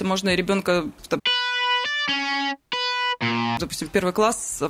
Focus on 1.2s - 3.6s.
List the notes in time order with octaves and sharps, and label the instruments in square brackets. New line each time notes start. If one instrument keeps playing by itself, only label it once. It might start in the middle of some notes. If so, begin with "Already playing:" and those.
[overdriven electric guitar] B4
D5
C#4
B4
A#2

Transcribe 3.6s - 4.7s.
допустим, первый класс